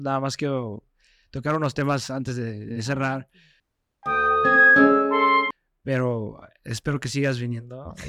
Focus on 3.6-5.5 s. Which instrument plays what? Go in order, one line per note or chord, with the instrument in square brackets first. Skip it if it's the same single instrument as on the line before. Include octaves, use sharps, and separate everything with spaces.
[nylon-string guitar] D2 [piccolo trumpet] G5 [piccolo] D#6
[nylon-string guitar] C4 [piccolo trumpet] G#6
[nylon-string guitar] G#3 C#4 [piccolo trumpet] E6
[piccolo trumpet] A4 [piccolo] C6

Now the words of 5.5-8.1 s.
Pero espero que sigas viniendo.